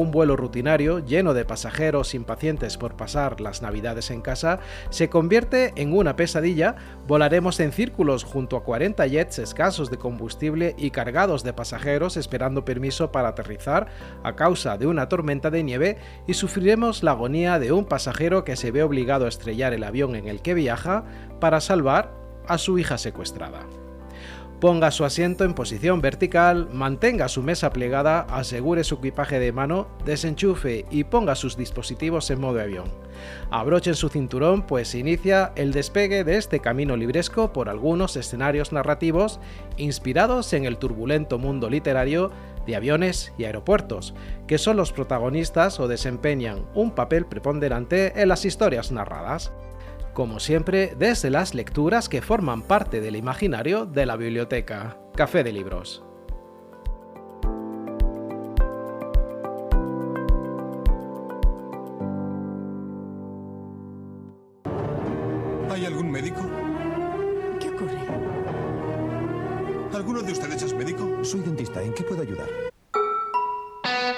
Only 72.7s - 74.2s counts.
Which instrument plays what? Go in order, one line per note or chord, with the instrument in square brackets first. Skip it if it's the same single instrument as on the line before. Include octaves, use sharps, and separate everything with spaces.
[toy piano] G#4 G#5 E6
B5
[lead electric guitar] B3